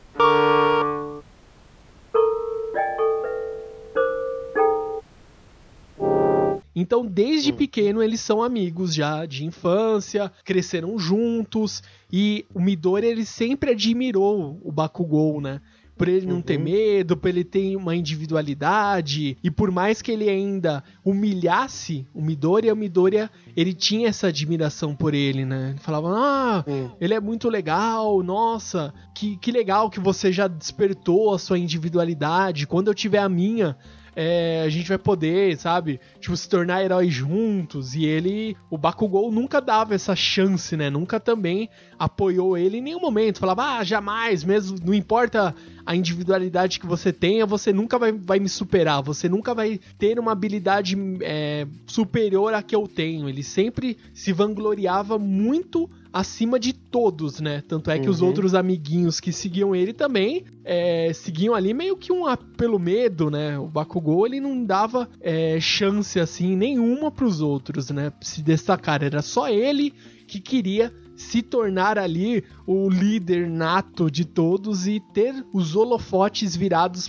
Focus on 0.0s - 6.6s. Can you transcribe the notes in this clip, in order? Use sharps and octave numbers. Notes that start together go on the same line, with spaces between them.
D3 A#4 C#6 D6
A4 A#4 A5 A#5 C#6 E6
F4 D5 D#5 G5 G#5
A4 G#5 C#6
B4 E5
D#4 A#4 C5 D6
D#4 G#4 A4 G5 A#5
G#1 F2 C#3 D#4 G4